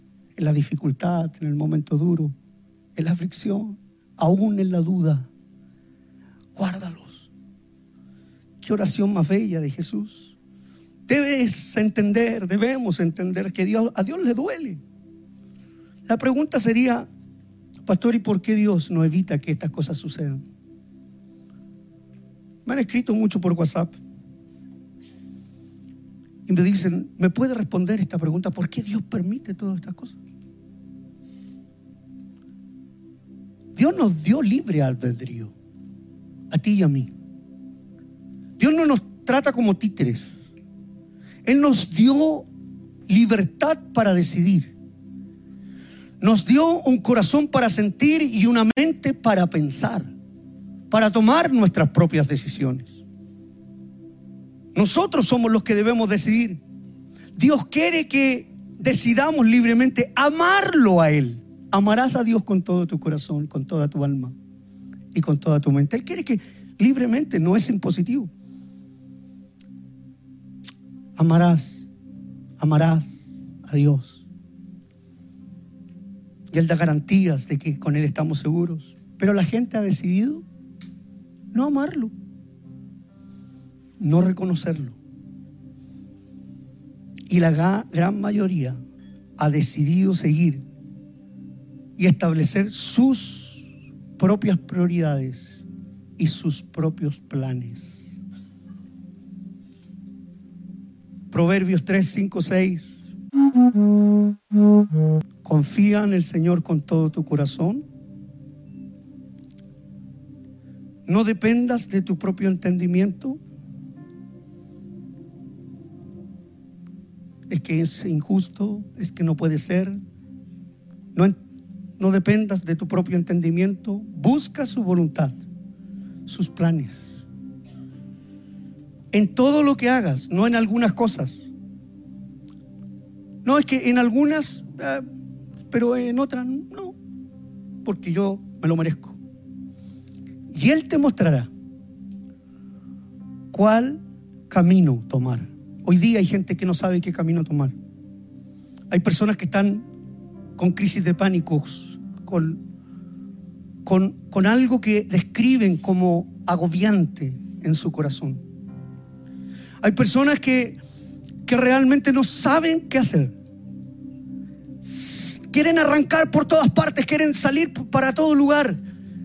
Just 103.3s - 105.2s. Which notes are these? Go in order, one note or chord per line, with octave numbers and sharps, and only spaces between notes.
C#4
B3
G#3
G#3
D#3